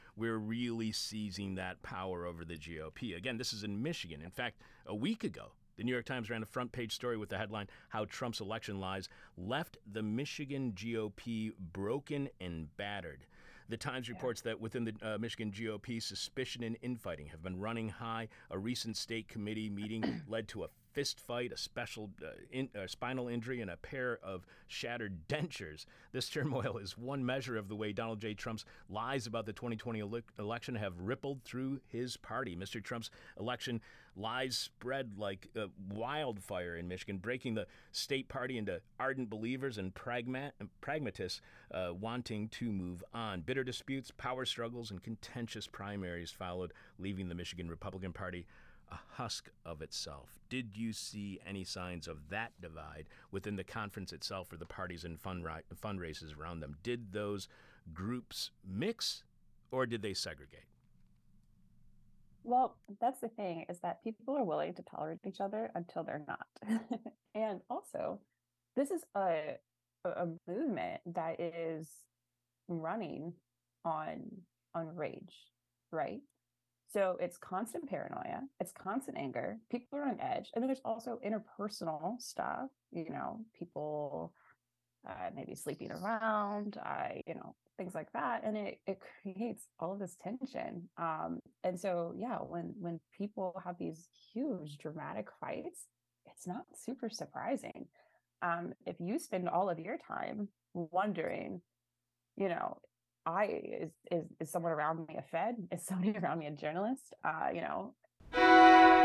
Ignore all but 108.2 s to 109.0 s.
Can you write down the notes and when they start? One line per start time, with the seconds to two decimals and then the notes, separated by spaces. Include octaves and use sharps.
108.34 E4 F#4 B4 F#5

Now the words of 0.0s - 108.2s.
We're really seizing that power over the GOP. Again, this is in Michigan. In fact, a week ago, the New York Times ran a front page story with the headline How Trump's Election Lies Left the Michigan GOP Broken and Battered. The Times reports that within the uh, Michigan GOP, suspicion and infighting have been running high. A recent state committee meeting led to a fist fight, a special uh, in, uh, spinal injury, and a pair of shattered dentures. This turmoil is one measure of the way Donald J. Trump's lies about the 2020 ele- election have rippled through his party. Mr. Trump's election lies spread like uh, wildfire in Michigan, breaking the state party into ardent believers and pragma- pragmatists uh, wanting to move on. Bitter disputes, power struggles, and contentious primaries followed, leaving the Michigan Republican Party a husk of itself. Did you see any signs of that divide within the conference itself or the parties and fundra- fundraisers around them? Did those groups mix or did they segregate? Well, that's the thing is that people are willing to tolerate each other until they're not. and also, this is a a movement that is running on on rage, right? So it's constant paranoia, it's constant anger. People are on edge. And then there's also interpersonal stuff, you know, people uh, maybe sleeping around, uh, you know, things like that. And it, it creates all of this tension. Um, and so, yeah, when, when people have these huge dramatic fights, it's not super surprising. Um, if you spend all of your time wondering, you know, I is is is someone around me a Fed? Is somebody around me a journalist? Uh, you know,